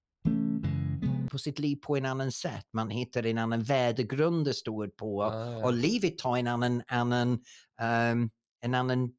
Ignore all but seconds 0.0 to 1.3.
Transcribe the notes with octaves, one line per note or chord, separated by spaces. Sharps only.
C3 E3 A3 C#4
F#2 C#3 E3 G#3
C3 F3 G#3 B3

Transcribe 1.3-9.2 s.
på sitt liv på en annan sätt. Man hittar en annan värdegrund det står på Ja, och livet tar en annan, annan, ehm, en annan